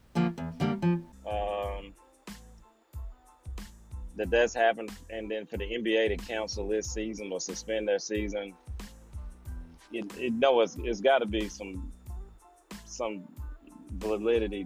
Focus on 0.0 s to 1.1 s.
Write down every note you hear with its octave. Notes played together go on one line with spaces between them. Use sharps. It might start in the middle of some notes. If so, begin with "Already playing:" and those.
D3 F3 A#3
E2
D3 G3 A#3
F3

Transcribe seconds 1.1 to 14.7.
um, that does happen, and then for the NBA to cancel this season or suspend their season, it, it no, it's, it's got to be some some validity